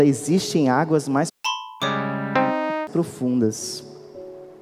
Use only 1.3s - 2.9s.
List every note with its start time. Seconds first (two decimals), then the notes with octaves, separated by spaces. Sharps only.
1.45 A5 B5 C6
1.82 C#3 G3 G#3 C#5 D6
2.36 C4 D#4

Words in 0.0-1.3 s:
existem águas mais